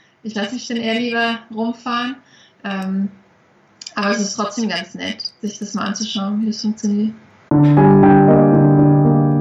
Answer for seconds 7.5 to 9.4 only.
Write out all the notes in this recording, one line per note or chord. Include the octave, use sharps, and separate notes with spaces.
D3
G3 G#5
D3 G5
A#3 D#5
D3
D3
A#3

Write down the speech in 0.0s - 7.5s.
Ich lasse mich dann eher lieber rumfahren. Ähm, aber es ist trotzdem ganz nett, sich das mal anzuschauen, wie das funktioniert.